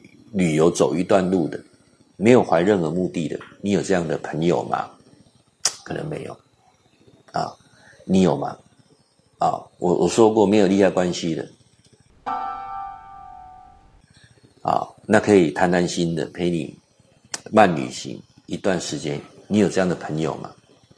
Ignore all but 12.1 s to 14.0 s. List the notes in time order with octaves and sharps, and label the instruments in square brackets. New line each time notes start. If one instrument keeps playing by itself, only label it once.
[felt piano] F#5 G5 A5 D6 E6